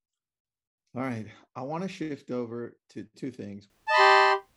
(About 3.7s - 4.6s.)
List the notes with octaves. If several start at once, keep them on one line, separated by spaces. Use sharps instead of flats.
G4 D#5 A5 B5 C6